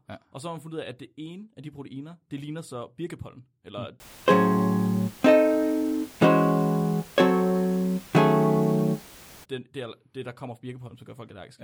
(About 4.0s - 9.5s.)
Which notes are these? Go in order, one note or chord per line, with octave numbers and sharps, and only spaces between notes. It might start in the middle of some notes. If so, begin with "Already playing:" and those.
A2 F#3 C#4 G#4 C5
C4 D#4 A4 D#5
E3 G#3 C#4 F#4 C5
F#3 C4 F#4 A4 C#5
D#3 F#3 A3 C#4 G#4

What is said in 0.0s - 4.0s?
Ja. Og så har hun fundet ud af, at det ene af de proteiner, det ligner så birkepollen, eller mm.